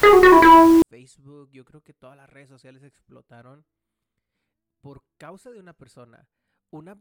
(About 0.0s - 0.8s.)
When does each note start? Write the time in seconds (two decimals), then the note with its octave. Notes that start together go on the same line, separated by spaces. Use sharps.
0.03 G#4
0.13 F#4
0.23 F#4
0.32 E4
0.42 E4